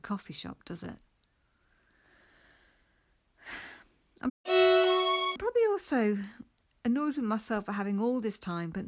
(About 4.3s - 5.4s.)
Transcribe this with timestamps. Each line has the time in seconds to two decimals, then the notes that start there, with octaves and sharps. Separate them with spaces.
4.47 F#4 E5
4.86 C#6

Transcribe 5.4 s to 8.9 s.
probably also annoyed with myself for having all this time but